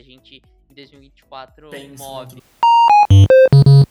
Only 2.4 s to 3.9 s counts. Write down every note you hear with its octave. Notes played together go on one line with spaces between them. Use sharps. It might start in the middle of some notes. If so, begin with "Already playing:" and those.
A#5
G#5
G2
C5
C#3
C#3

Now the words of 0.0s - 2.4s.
A gente, em 2024, Pensa move.